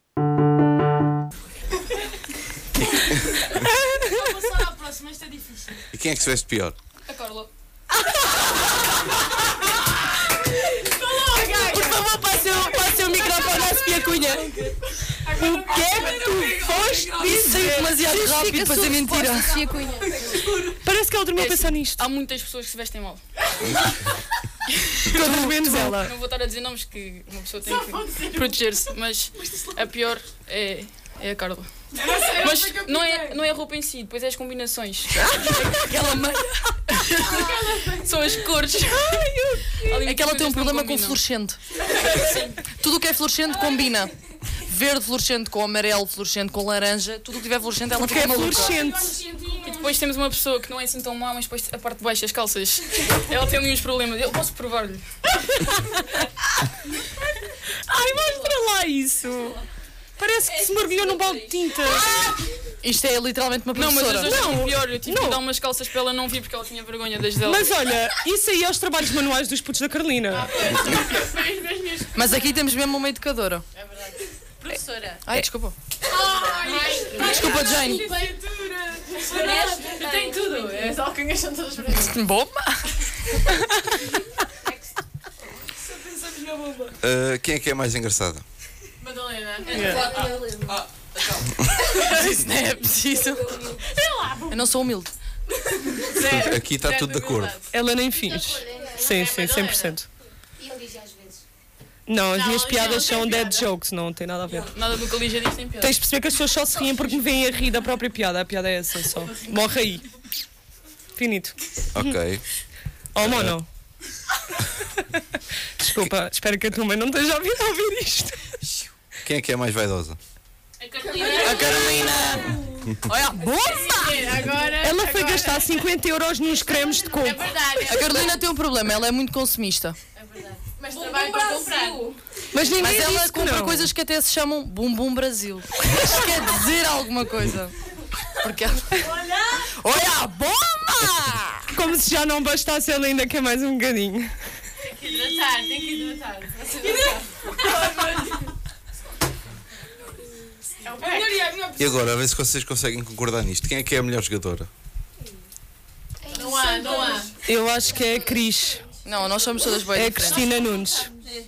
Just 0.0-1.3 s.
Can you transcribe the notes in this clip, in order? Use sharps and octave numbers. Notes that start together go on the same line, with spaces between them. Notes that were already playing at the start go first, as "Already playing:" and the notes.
D3
D3
D4
D3
D3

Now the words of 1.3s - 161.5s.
Vou passar à próxima, isto é difícil. E quem é que se veste pior? A Carla. Por favor, passe o Cunha. O que é que tu foste dizer? demasiado rápido para ser mentira. Parece que ela dormiu a pensar nisto. Há muitas pessoas que se vestem mal. Todas menos ela. Não vou estar a dizer nomes que uma pessoa tem que proteger-se, mas a pior é, é a Carla. Mas não é, não é a roupa em si, depois é as combinações. Aquela meia. São as cores. É que ela tem um problema com fluorescente. Tudo o que é fluorescente combina. Verde fluorescente com amarelo fluorescente com laranja. Tudo o que tiver fluorescente ela Porque fica é maluca. fluorescente. E depois temos uma pessoa que não é assim tão má, mas depois a parte de baixo, as calças, ela tem ali uns problemas. Eu posso provar-lhe. Ai, mostra lá isso. Parece que se mergulhou num balde de tinta. Isto é literalmente uma Não, mas professora. já Não, não, pior. Eu tive não. que dar umas calças para ela não vir porque ela tinha vergonha das dela. Mas olha, isso aí é os trabalhos manuais dos putos da Carolina. Mas aqui temos mesmo uma educadora. Professora. Ai, desculpa. Ai, Desculpa, Jane. Eu tenho tudo. As alcunhas são todas brancas. Bomba! Ah, quem é que é mais engraçada? Madalena. Isso não é preciso. Eu não sou humilde. Aqui está tudo de acordo. Ela nem finge. Sim, sim, 100%. E ele diz às vezes. Não, as Não, minhas piadas não são dead piada. jokes, não tem nada a ver. Nada do que a Lígia diz tem piada. Tens de perceber que as pessoas só se riem porque me veem a rir da própria piada. A piada é essa só. Morre aí. Finito. Ok. Oh, mono. Desculpa, espero que a tua mãe não esteja a ouvir, a ouvir isto. Quem é que é mais vaidosa? A Carolina. A Carolina! Olha, bomba! Agora. Ela foi gastar 50 euros nos cremes de coco. É verdade. A Carolina tem um problema, ela é muito consumista. É verdade. Mas trabalho para comprar. Mas ninguém Mas ela compra não. coisas que até se chamam Bumbum Brasil. Isto quer dizer alguma coisa. Porque ela... Olha, bomba! Como se já não bastasse, ela ainda quer mais um bocadinho. Tem que hidratar, tem que hidratar. É o pack. E agora, a ver se vocês conseguem concordar nisto. Quem é que é a melhor jogadora? Não há, não há. Eu acho que é a Cris. Não, nós somos todas bem É a. Cristina Nunes.